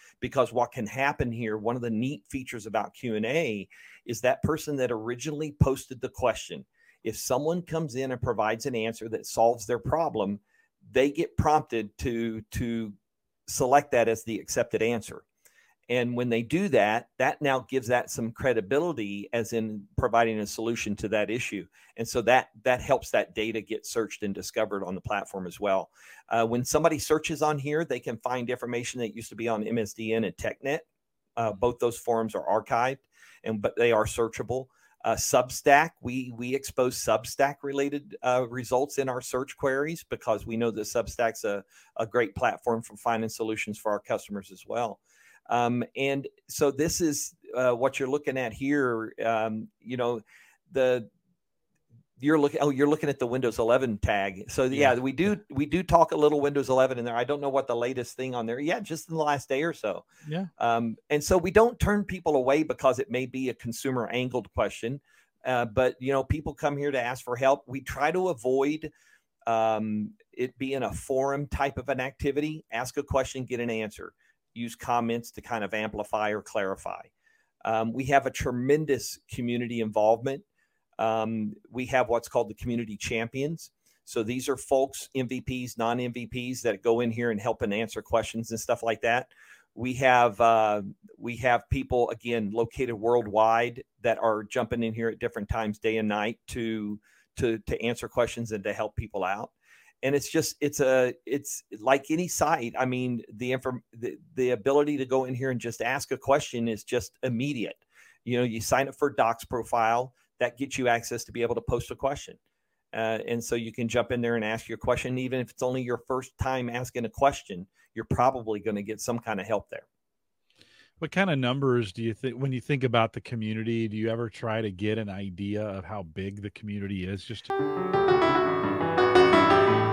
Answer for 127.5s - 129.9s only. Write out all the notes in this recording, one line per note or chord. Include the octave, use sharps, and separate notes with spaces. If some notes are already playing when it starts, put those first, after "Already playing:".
Already playing: G4
D3
F#3
D2 G4
D2 F#4
E4
D3
F#4
A1
G2
E3
A1 F#4
A1 F#4
G2 E4
A1 G4
A2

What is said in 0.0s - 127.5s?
Because what can happen here one of the neat features about q&a is that person that originally posted the question if someone comes in and provides an answer that solves their problem they get prompted to to select that as the accepted answer and when they do that, that now gives that some credibility as in providing a solution to that issue. And so that that helps that data get searched and discovered on the platform as well. Uh, when somebody searches on here, they can find information that used to be on MSDN and TechNet Uh, both those forums are archived, and but they are searchable. Uh, Substack, we we expose Substack related uh, results in our search queries because we know that Substack's a, a great platform for finding solutions for our customers as well. Um, and so this is uh, what you're looking at here. Um, you know, the you're looking oh you're looking at the windows 11 tag. So yeah, yeah, we do we do talk a little windows 11 in there. I don't know what the latest thing on there yeah just in the last day or so. Yeah. Um, and so we don't turn people away because it may be a consumer angled question. Uh, but you know people come here to ask for help. We try to avoid um, it being a forum type of an activity. Ask a question get an answer use comments to kind of amplify or clarify um, we have a tremendous community involvement um, we have what's called the community champions. So these are folks, MVPs, non MVPs, that go in here and help and answer questions and stuff like that. We have uh, we have people again located worldwide that are jumping in here at different times, day and night, to to to answer questions and to help people out. And it's just it's a it's like any site. I mean, the inform the, the ability to go in here and just ask a question is just immediate. You know, you sign up for Docs profile that gets you access to be able to post a question. Uh, and so you can jump in there and ask your question. Even if it's only your first time asking a question, you're probably going to get some kind of help there. What kind of numbers do you think when you think about the community? Do you ever try to get an idea of how big the community is, just